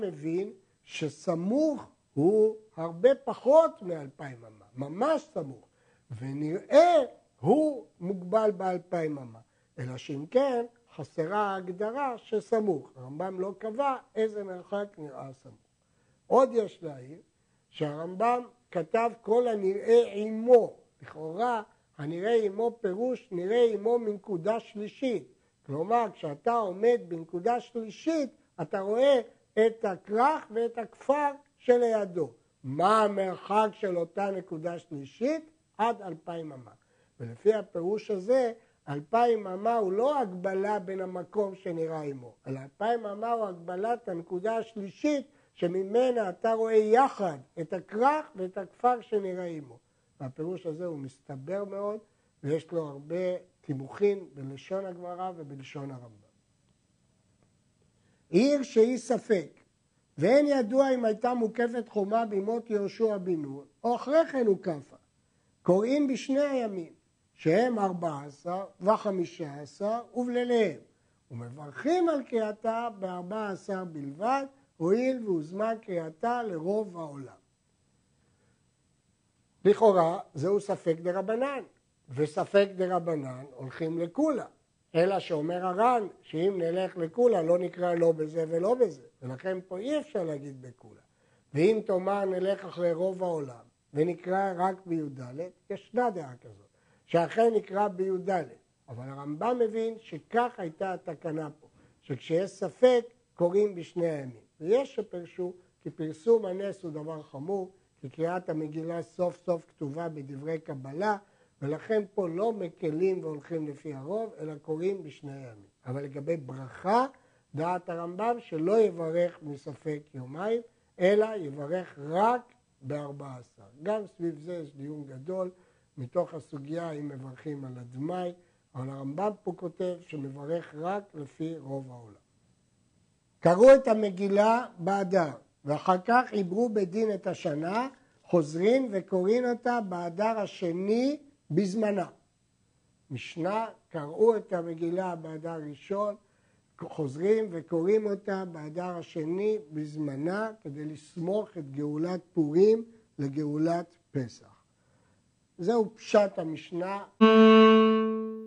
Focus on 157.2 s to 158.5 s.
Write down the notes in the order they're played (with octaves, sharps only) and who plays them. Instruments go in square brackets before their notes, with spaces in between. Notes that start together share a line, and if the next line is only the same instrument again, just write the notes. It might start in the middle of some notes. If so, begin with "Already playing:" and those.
Already playing: [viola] A3